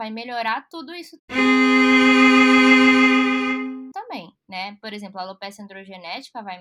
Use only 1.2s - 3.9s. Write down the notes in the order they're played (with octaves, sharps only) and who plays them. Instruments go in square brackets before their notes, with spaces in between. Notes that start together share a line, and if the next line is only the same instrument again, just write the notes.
[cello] C4 G#4